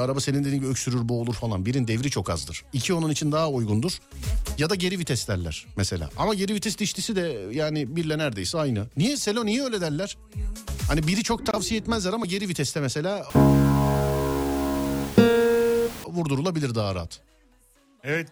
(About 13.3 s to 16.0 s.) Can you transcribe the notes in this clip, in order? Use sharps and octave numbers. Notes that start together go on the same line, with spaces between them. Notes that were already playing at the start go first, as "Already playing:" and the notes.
C#2
A#3